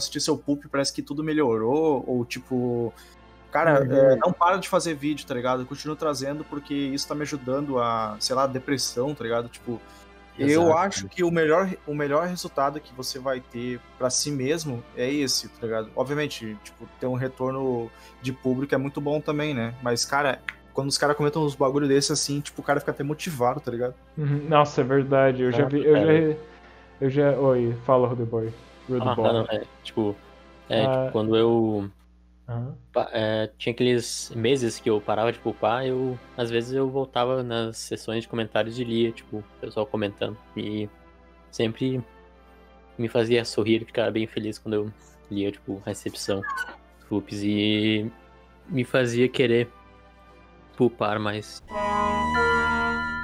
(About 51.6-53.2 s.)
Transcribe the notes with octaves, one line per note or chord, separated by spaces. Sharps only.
D#2 G#3 B5
A#3 F6 A6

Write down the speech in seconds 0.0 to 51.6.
assisti seu poop, parece que tudo melhorou. Ou, tipo, Cara, uhum. é, não para de fazer vídeo, tá ligado? Eu continuo trazendo porque isso tá me ajudando a, sei lá, depressão, tá ligado? Tipo, Exato. eu acho que o melhor, o melhor resultado que você vai ter para si mesmo é esse, tá ligado? Obviamente, tipo, ter um retorno de público é muito bom também, né? Mas, cara, quando os caras comentam uns bagulho desse assim, tipo, o cara fica até motivado, tá ligado? Uhum. Nossa, é verdade. Eu já vi. Eu já. Eu já. Oi, fala, Rudy Boy. Rudy ah, Boy. Não, é, tipo, é, ah, tipo, quando eu Uhum. É, tinha aqueles meses que eu parava de pulpar, eu às vezes eu voltava nas sessões de comentários e lia, tipo, o pessoal comentando. E sempre me fazia sorrir e ficar bem feliz quando eu lia, tipo, a recepção dos e me fazia querer pulpar mais